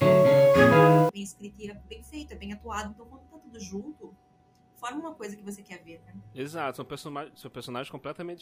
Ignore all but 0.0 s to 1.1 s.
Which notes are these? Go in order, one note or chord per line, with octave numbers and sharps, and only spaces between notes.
D3 F#3 A3 C#5
C#3 C#4 D4
F2 A#2 G#4
D#3 E3 B4 F5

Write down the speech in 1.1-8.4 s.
bem escrita e é bem feita, bem atuada. Então, quando tá tudo junto, forma uma coisa que você quer ver, né? Exato, são, person são personagens completamente